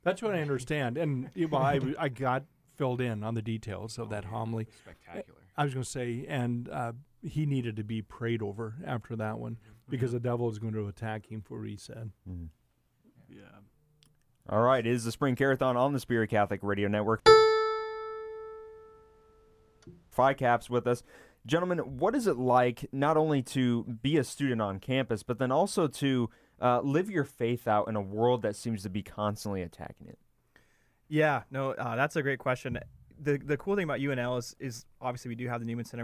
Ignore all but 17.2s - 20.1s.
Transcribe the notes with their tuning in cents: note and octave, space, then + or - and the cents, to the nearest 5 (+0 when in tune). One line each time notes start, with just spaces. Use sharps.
A4 -5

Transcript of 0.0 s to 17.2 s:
that's what I understand. And well, I, I got filled in on the details of that homily. Spectacular. I was going to say, and uh, he needed to be prayed over after that one because the devil is going to attack him for what he said. Yeah. All right, it is the Spring Carathon on the Spirit Catholic Radio Network.